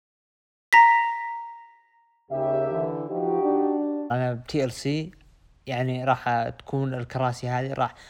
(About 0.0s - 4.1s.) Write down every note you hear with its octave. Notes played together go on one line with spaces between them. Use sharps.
A#5 A#6 B6
D#2 C#3 G4 E5
D3 E3
F3 D#4 F#4 G4
D4